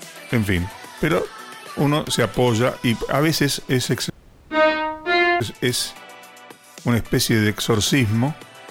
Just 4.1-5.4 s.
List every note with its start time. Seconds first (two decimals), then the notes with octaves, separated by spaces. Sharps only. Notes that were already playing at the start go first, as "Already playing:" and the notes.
4.52 D#4
5.07 F4